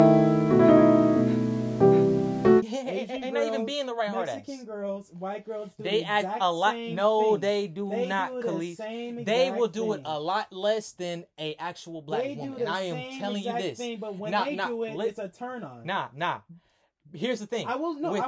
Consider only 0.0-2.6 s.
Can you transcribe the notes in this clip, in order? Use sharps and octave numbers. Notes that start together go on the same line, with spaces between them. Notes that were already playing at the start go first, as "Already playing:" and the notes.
Already playing: D#3 A3 E4
B2 A3 F#4
E4
D#4
E4
B2 A3
C3 E3 G3 G4
A3 F#4